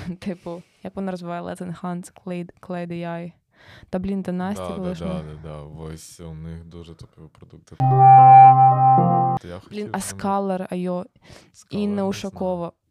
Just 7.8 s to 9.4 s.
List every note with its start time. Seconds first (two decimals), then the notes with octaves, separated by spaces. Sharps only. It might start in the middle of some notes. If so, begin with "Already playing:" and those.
Already playing: C3 C4 D#5
7.91 G4
8.17 C4
8.44 C4
8.71 D#5
8.98 F3 A#3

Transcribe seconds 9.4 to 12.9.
То я Блін, а хотів, Scholar, Айо, Інна не Ушакова.